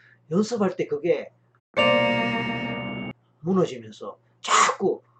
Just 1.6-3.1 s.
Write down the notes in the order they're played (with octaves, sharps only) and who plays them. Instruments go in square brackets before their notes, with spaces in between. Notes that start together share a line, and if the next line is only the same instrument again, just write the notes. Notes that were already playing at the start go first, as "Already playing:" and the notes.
[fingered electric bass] D#1 C2 B2 [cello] A#3 [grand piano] C5 D5 [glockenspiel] C#7 F7